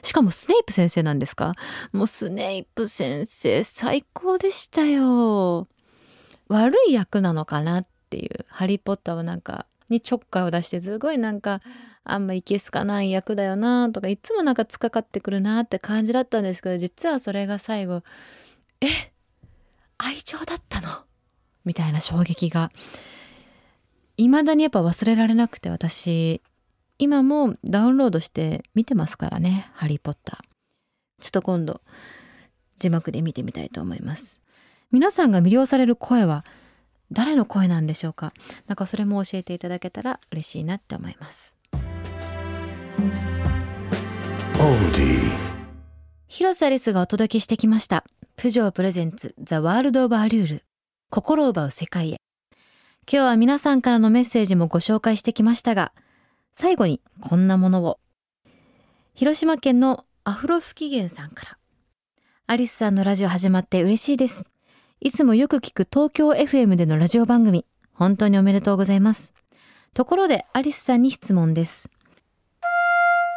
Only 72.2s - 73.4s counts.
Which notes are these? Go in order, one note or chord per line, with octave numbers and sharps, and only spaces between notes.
F5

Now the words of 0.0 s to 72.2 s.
しかもスネイプ先生なんですか？もうスネイプ先生最高でしたよ。悪い役なのかなっていう。ハリーポッターはなんか、にちょっかいを出してすごいなんか、あんまいけすかない役だよなとか、いつもなんかつかかってくるなって感じだったんですけど、実はそれが最後、え愛情だったのみたいな衝撃が。未だにやっぱ忘れられなくて私。今もダウンロードして見てますからねハリーポッター。ちょっと今度字幕で見てみたいと思います。皆さんが魅了される声は誰の声なんでしょうか？なんかそれも教えていただけたら嬉しいなって思います。広瀬アリスがお届けしてきました。プジョープレゼンツザワールドオブアリュール心を奪う世界へ。今日は皆さんからのメッセージもご紹介してきましたが最後にこんなものを。広島県のアフロ不機嫌さんから。アリスさんのラジオ始まって嬉しいです いつもよく聞く東京 FM でのラジオ番組本当におめでとうございます ところでアリスさんに質問です